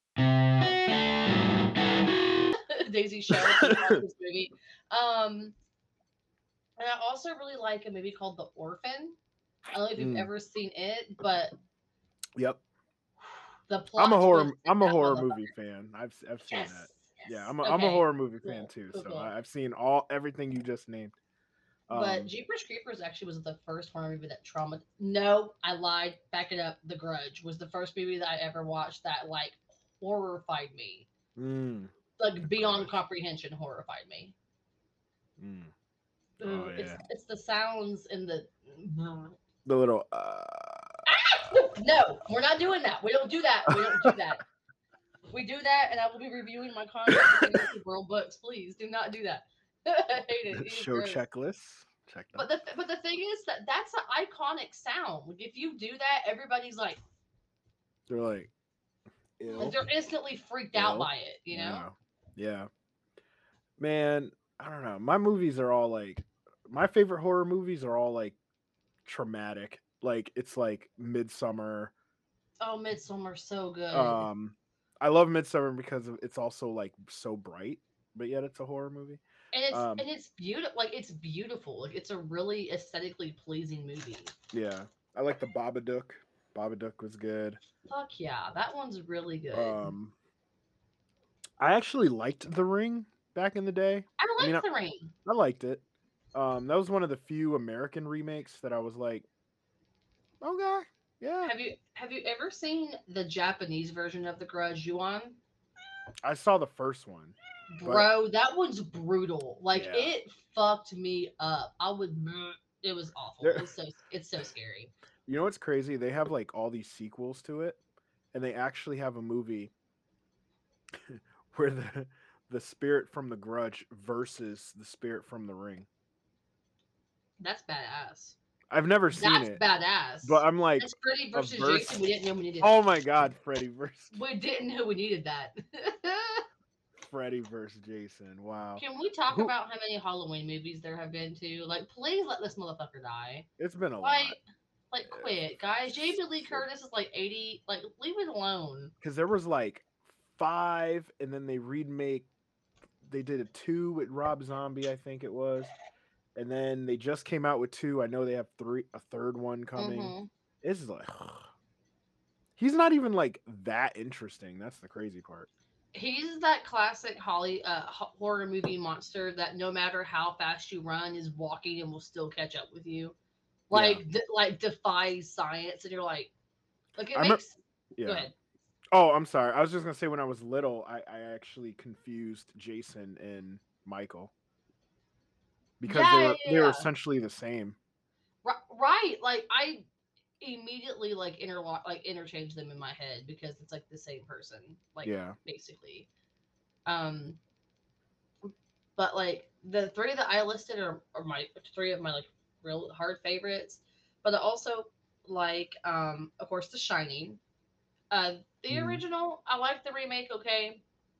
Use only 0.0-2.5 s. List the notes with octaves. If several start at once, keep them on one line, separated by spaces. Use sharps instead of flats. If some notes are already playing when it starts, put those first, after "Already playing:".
C3
F#4
A3 D4
A2 F#3 G3
G3 D4 E4 A4 B4 F#5
E4 F#4